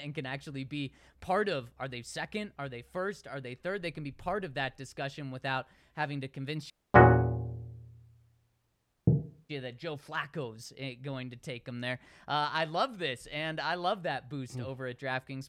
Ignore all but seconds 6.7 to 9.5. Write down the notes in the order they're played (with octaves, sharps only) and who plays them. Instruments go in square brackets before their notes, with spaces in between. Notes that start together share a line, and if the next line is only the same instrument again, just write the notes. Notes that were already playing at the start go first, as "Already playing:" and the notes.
[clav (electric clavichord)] E2 A#2 C#4 F#4 G#4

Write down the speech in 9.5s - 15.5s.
you that Joe Flacco's eh, going to take them there. Uh, I love this, and I love that boost Hmm. over at DraftKings